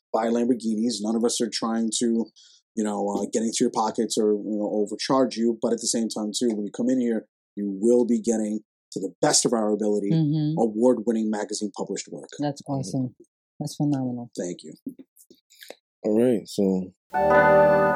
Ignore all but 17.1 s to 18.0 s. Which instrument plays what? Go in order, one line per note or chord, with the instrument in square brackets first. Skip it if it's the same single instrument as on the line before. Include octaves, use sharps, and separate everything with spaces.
[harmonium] D#2 G3 A5 [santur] F#5
[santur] B3 D4